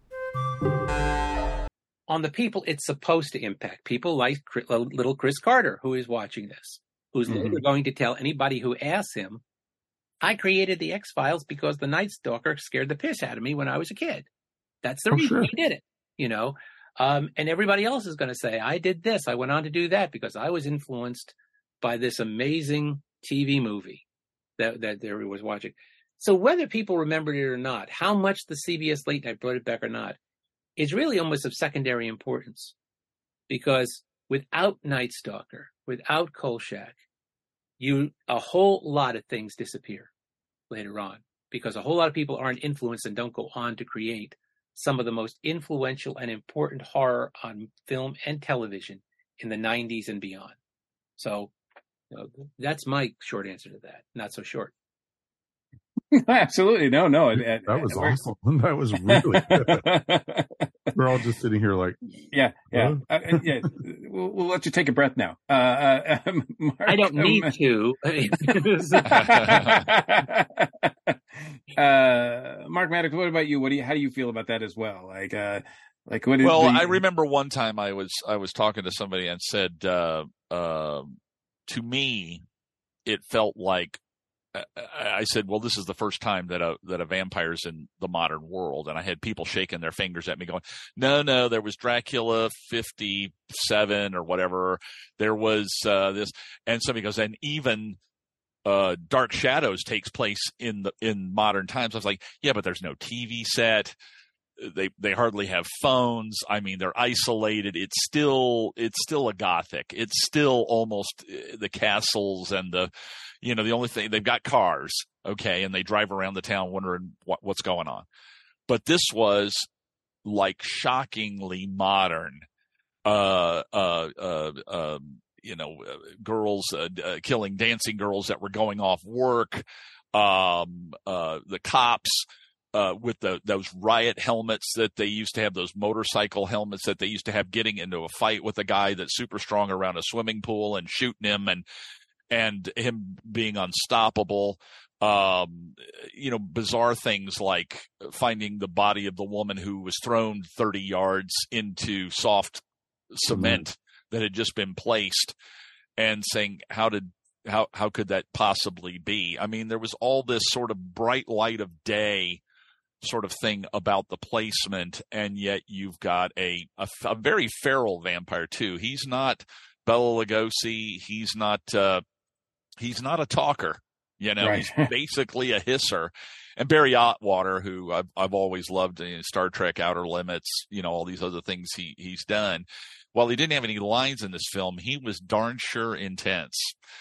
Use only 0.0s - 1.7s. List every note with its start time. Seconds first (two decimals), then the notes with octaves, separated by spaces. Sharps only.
0.11 C5
0.34 C3 D6
0.61 G2 D3 G4 C5
0.88 G#1 D3
1.35 E1 D#5 E5 A5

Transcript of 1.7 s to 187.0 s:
on the people it's supposed to impact. People like uh, little Chris Carter, who is watching this, who's mm-hmm. later going to tell anybody who asks him, I created the X Files because the Night Stalker scared the piss out of me when I was a kid. That's the oh, reason sure. he did it. You know, um, and everybody else is going to say, I did this. I went on to do that because I was influenced by this amazing TV movie that, that there was watching. So whether people remembered it or not, how much the CBS late night brought it back or not, is really almost of secondary importance because without Night Stalker, without Kolchak, you, a whole lot of things disappear later on because a whole lot of people aren't influenced and don't go on to create some of the most influential and important horror on film and television in the 90s and beyond. So you know, that's my short answer to that. Not so short. Absolutely. No, no. It, it, that was awesome. That was really good. We're all just sitting here like, yeah, yeah, uh, yeah. We'll, we'll, let you take a breath now. Uh, uh, Mark, I don't need um, to. uh, Mark Maddox, what about you? What do you, how do you feel about that as well? Like, uh, like what is well, the... I remember one time I was, I was talking to somebody and said, uh, uh, to me, it felt like I said, "Well, this is the first time that a that a vampire's in the modern world," and I had people shaking their fingers at me, going, "No, no, there was Dracula fifty seven or whatever. There was uh, this," and somebody goes, "And even uh, Dark Shadows takes place in the in modern times." I was like, "Yeah, but there's no TV set." They they hardly have phones. I mean, they're isolated. It's still it's still a gothic. It's still almost uh, the castles and the you know, the only thing they've got cars, okay, and they drive around the town wondering what, what's going on. But this was like shockingly modern. uh, uh, uh, um, you know, uh, girls uh, uh, killing dancing girls that were going off work, um, uh, the cops. Uh, with the those riot helmets that they used to have, those motorcycle helmets that they used to have, getting into a fight with a guy that's super strong around a swimming pool and shooting him, and and him being unstoppable. Um, you know, bizarre things like finding the body of the woman who was thrown 30 yards into soft cement mm-hmm. that had just been placed and saying, how did, how, how could that possibly be? I mean, there was all this sort of bright light of day sort of thing about the placement, and yet you've got a, a, a very feral vampire too. He's not Bela Lugosi. He's not, uh, he's not a talker. You know, right. he's basically a hisser. And Barry Atwater, who I've, I've always loved in Star Trek Outer Limits, you know, all these other things he, he's done. While he didn't have any lines in this film, he was darn sure intense.